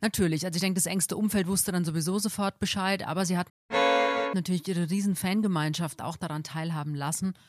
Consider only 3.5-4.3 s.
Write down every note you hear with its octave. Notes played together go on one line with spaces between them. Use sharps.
A#3 C#4 A4 B4 C#5 F5